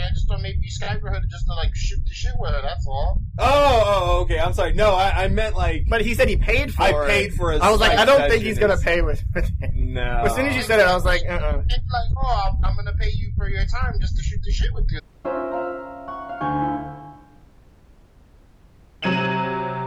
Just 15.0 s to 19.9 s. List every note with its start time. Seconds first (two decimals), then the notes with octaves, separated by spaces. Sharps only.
15.25 C#4 F4 A#4 C5 E5
15.51 E5 F5 A#5
16.08 F#5 C#6
16.29 F5
16.41 D2 G#5 C#6 G6
16.62 E4
19.02 C3 F#3 G#6 D#7 E7 F#7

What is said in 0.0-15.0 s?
I just thought maybe you Skype her just to like shoot the shit with her. That's all. Oh, oh, okay. I'm sorry. No, I, I meant like But he said he paid for it. I it. paid for a I was like, I don't think he's gonna pay with. with it. no. As soon as you said it, I was like, uh. uh It's like, oh, I'm, I'm gonna pay you for your time just to shoot the shit with you.